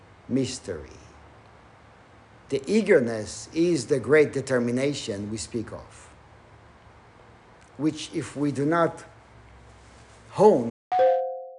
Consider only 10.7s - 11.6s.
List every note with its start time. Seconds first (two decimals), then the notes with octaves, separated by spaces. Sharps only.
10.92 F#5
10.99 C5
11.06 F5